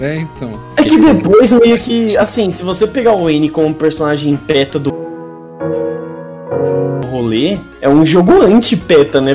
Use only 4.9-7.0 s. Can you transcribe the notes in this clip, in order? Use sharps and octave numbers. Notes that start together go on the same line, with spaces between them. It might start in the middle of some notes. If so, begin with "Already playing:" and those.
Already playing: E3 B3 G#4 B4
E3 B3 A#4 C#5
B4
C#3 F#3 B3 F#4 A#4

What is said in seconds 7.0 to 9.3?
rolê, é um jogo anti-peta, né?